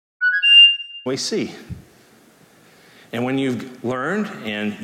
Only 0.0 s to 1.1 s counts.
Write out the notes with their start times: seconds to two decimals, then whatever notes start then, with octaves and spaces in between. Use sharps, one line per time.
0.21 F#6
0.32 G#6
0.42 F7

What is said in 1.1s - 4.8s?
we see. And when you've learned and